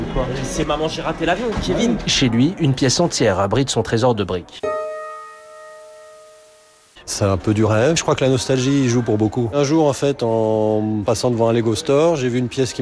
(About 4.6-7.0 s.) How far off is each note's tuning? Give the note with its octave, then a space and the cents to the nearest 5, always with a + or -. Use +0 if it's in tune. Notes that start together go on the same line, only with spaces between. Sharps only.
A4 +0 D#5 +0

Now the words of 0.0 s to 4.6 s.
C'est maman, j'ai raté l'avion, Kevin. Chez lui, une pièce entière abrite son trésor de briques.